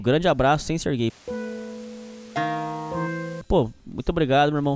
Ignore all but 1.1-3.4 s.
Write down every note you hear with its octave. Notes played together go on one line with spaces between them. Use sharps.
A3 B4
D#3 F5
E3 C5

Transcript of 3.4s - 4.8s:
Pô, muito obrigado, meu irmão.